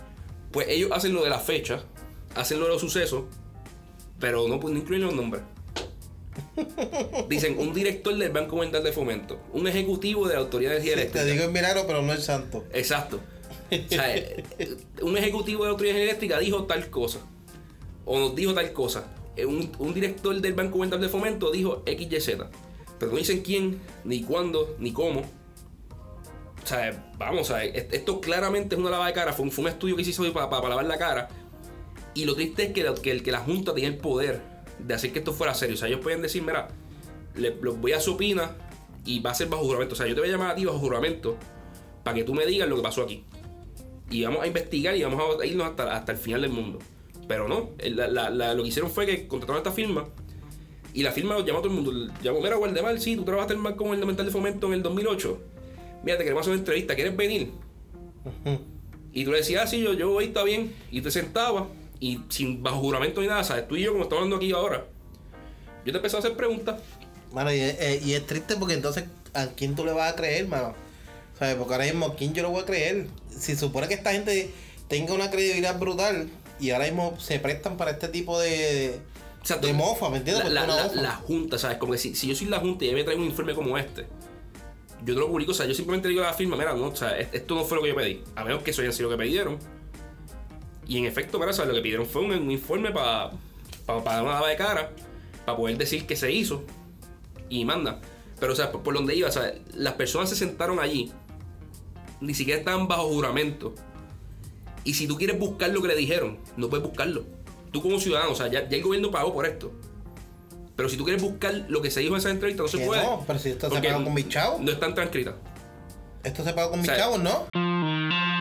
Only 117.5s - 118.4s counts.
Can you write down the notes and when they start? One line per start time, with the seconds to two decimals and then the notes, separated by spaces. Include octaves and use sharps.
117.55 F3
117.82 D#3
118.10 F3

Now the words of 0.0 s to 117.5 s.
Pues ellos hacen lo de la fecha, hacen lo de los sucesos, pero no, pues, no incluyen los nombres. Dicen un director del Banco Mundial de Fomento, un ejecutivo de la Autoridad de Energía sí, Eléctrica. te digo el milagro, pero no el santo. Exacto. O sea, un ejecutivo de autoridad eléctrica dijo tal cosa. O nos dijo tal cosa. Eh, Un, un director del Banco Mundial de Fomento dijo XYZ. Pero no dicen quién, ni cuándo, ni cómo. O sea, vamos a ver, esto claramente es una lavada de cara. Fue un, estudio que se hoy para, lavar la cara. Y lo triste es que, el- que la Junta tenía el poder de hacer que esto fuera serio. O sea, ellos pueden decir, mira, le, voy a supina y va a ser bajo juramento. O sea, yo te voy a llamar a ti bajo juramento para que tú me digas lo que pasó aquí. Y vamos a investigar y vamos a irnos hasta, el final del mundo. Pero no, la- lo que hicieron fue que contrataron a esta firma y la firma llamó a todo el mundo. Llamó, mira, Guardemar, sí, tú trabajaste en el Banco Gubernamental de Fomento en el 2008. Mira, te queremos hacer una entrevista, ¿quieres venir? Y tú le decías, ah, sí, yo, yo voy, está bien. Y te sentabas y sin bajo juramento ni nada, ¿sabes? Tú y yo, como estamos hablando aquí ahora, yo te empecé a hacer preguntas. Mano, y, es- eh, y es triste porque entonces, ¿a quién tú le vas a creer, mano? ¿Sabes? Porque ahora mismo, ¿a quién yo le voy a creer? Si supone que esta gente tenga una credibilidad brutal y ahora mismo se prestan para este tipo de, O sea, de mofa, ¿me entiendes? La, la junta, ¿sabes? Como que si, si yo soy la junta y ella me trae un informe como este, yo te lo publico, o sea, yo simplemente digo a la firma, mira, no, o sea, es- esto no fue lo que yo pedí, a menos que eso haya sido lo que pidieron. Y en efecto, mira, ¿sabes? Lo que pidieron fue un, informe para para dar una lava de cara, para poder decir que se hizo y manda. Pero, o sea, por, por donde iba, o sea, las personas se sentaron allí, ni siquiera estaban bajo juramento. Y si tú quieres buscar lo que le dijeron, no puedes buscarlo. Tú como ciudadano, o sea, ya, ya el gobierno pagó por esto. Pero si tú quieres buscar lo que se dijo en esa entrevista, no se Que puede. no, pero si esto se pagó con mis chavos. No están transcritas. Esto se pagó con O mis sea, chavos, ¿no?